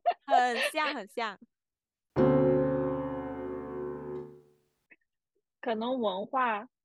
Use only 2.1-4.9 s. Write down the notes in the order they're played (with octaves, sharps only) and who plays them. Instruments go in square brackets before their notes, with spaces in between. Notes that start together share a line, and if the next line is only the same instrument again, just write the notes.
[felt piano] D2 B2 C4 C#4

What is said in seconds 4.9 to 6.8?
可能文化